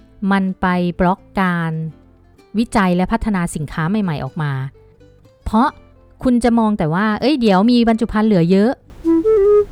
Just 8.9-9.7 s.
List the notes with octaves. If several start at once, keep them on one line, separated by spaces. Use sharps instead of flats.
E4
A4
G4
G#4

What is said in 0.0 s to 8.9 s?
มันไปบล็อกการวิจัยและพัฒนาสินค้าใหม่ ๆ ออกมาเพราะคุณจะมองแต่ว่า เอ้ย เดี๋ยวมีบรรจุภัณฑ์เหลือเยอะ